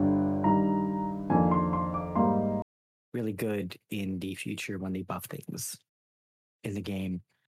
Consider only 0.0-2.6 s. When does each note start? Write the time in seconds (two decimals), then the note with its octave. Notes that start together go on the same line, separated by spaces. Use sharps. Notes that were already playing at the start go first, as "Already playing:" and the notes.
Already playing: G1 G2 D3 G3 D4
0.44 G2 D#3 G3 A#5
1.30 F2 D#3 A#3 D4 G#5
1.51 C6
1.73 C6
1.94 D6
2.15 G#2 G3 A#3 D#4 C6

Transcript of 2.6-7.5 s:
really good in the future when they buff things in the game.